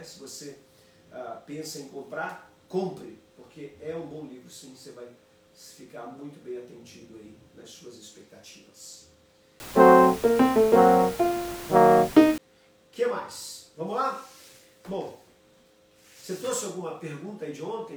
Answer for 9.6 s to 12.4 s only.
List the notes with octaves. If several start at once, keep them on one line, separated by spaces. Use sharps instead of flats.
F#3 A3 C4 F#4 C5
A#3
C4
A3
F#3 A#3 C4 F#4
F4
D#3 F#3 A#3
D#4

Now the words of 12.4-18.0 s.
O que mais? Vamos lá? Bom, você trouxe alguma pergunta aí de ontem?